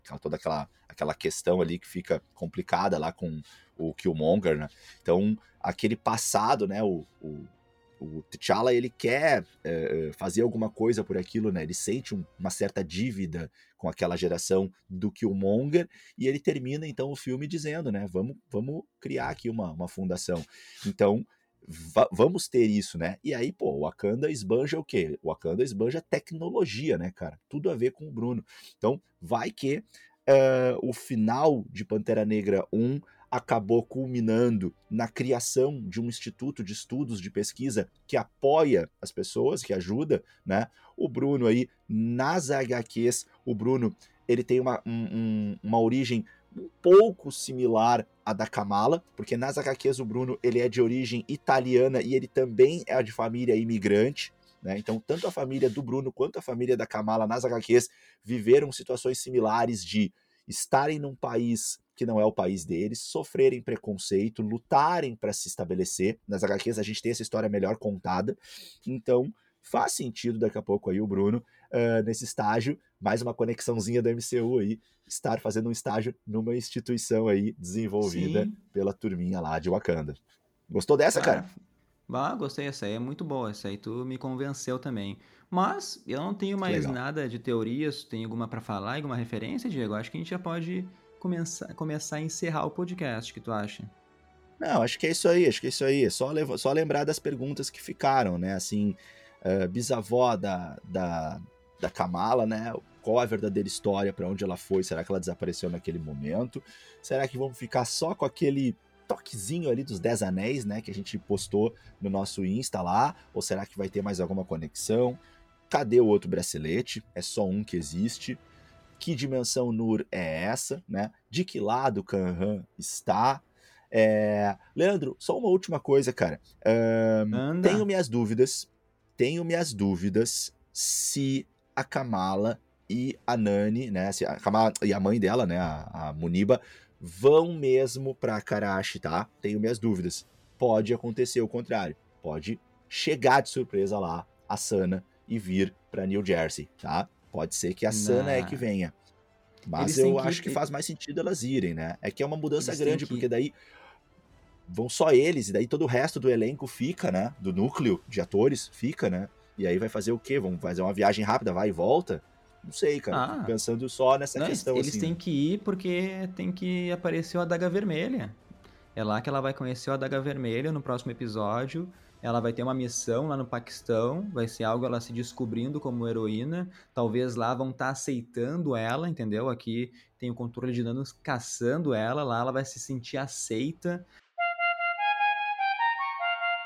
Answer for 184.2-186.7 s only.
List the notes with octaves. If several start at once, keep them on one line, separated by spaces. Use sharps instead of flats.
F5
F5
F5
G#5
G#5
G#5
G5
A#5
C#6
F5
F5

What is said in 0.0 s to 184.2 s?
Toda aquela, aquela questão ali que fica complicada lá com o Killmonger, né? Então, aquele passado, né? O, o, o T'Challa ele quer é, fazer alguma coisa por aquilo, né? Ele sente um, uma certa dívida com aquela geração do Killmonger e ele termina então o filme dizendo, né? Vamos, vamos criar aqui uma, uma fundação. Então vamos ter isso, né? E aí, pô, o Wakanda esbanja o quê? O Wakanda esbanja tecnologia, né, cara? Tudo a ver com o Bruno. Então, vai que uh, o final de Pantera Negra 1 acabou culminando na criação de um instituto de estudos de pesquisa que apoia as pessoas, que ajuda, né? O Bruno aí, nas HQs, o Bruno, ele tem uma, um, uma origem um pouco similar à da Kamala, porque nas HQs o Bruno, ele é de origem italiana e ele também é de família imigrante, né? Então, tanto a família do Bruno quanto a família da Kamala nas HQs viveram situações similares de estarem num país que não é o país deles, sofrerem preconceito, lutarem para se estabelecer. Nas HQs a gente tem essa história melhor contada. Então, faz sentido daqui a pouco aí o Bruno uh, nesse estágio, mais uma conexãozinha da MCU aí, estar fazendo um estágio numa instituição aí desenvolvida Sim. pela turminha lá de Wakanda. Gostou dessa, cara? cara? Ah, gostei, essa aí é muito boa, essa aí tu me convenceu também. Mas eu não tenho mais nada de teorias, tem alguma para falar, alguma referência, Diego? Acho que a gente já pode começar, começar a encerrar o podcast, o que tu acha? Não, acho que é isso aí, acho que é isso aí. É só, só lembrar das perguntas que ficaram, né? Assim, uh, bisavó da, da, da Kamala, né? Qual a verdadeira história, para onde ela foi? Será que ela desapareceu naquele momento? Será que vamos ficar só com aquele toquezinho ali dos 10 anéis, né? Que a gente postou no nosso Insta lá? Ou será que vai ter mais alguma conexão? Cadê o outro bracelete? É só um que existe. Que dimensão Nur é essa, né? De que lado Kanhan está? É... Leandro, só uma última coisa, cara. Um, tenho minhas dúvidas. Tenho minhas dúvidas se a Kamala e a Nani, né? Se a Kamala e a mãe dela, né? A, a Muniba, vão mesmo pra Karashi, tá? Tenho minhas dúvidas. Pode acontecer o contrário. Pode chegar de surpresa lá a Sana e vir para New Jersey, tá? Pode ser que a Sana é que venha. Mas Eles eu acho que... que faz mais sentido elas irem, né? É que é uma mudança Eles grande, que... porque daí vão só eles, e daí todo o resto do elenco fica, né? Do núcleo de atores fica, né? E aí vai fazer o quê? Vão fazer uma viagem rápida, vai e volta? Não sei, cara. Ah, pensando só nessa não, questão. Eles assim. têm que ir porque tem que aparecer a Adaga Vermelha. É lá que ela vai conhecer a Adaga Vermelha no próximo episódio ela vai ter uma missão lá no Paquistão, vai ser algo ela se descobrindo como heroína. Talvez lá vão estar tá aceitando ela, entendeu? Aqui tem o controle de danos caçando ela, lá ela vai se sentir aceita